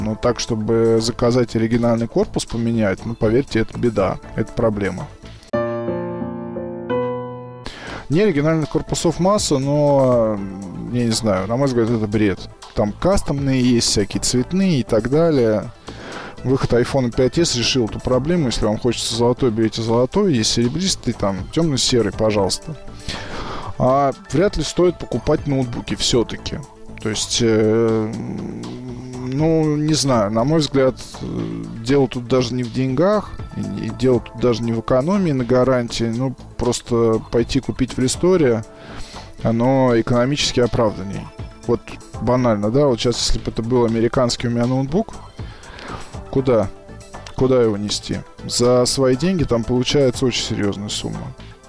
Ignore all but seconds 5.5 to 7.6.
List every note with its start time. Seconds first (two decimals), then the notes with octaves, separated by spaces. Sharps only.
5.53 A#2 D5
5.88 F3
6.21 A#2
6.56 F3
6.90 B2 B4